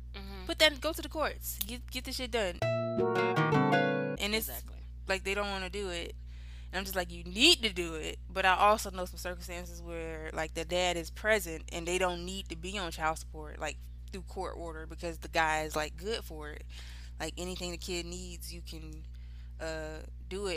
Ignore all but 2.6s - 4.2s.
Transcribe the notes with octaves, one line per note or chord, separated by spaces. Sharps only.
A#2 E5
A3 F#4 A#4
F#3 A#3
D#3 E3 A#3
B2 D3 G3 C4 A4
B4 C#5 F5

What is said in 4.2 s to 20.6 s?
And it's Exactly. Like they don't want to do it. And I'm just like, you need to do it. But I also know some circumstances where like the dad is present and they don't need to be on child support like through court order because the guy is like good for it. like anything the kid needs, you can uh, do it.